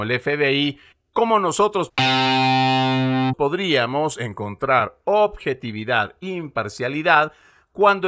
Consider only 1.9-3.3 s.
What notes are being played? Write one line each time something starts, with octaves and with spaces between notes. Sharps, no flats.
C3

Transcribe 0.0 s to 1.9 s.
el FBI, ¿cómo nosotros